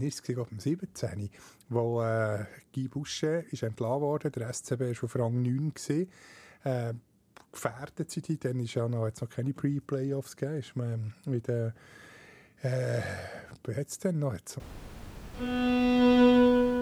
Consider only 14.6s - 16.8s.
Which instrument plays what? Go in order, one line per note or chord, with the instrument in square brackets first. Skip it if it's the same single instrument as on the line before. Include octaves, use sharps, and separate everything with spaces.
[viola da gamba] B3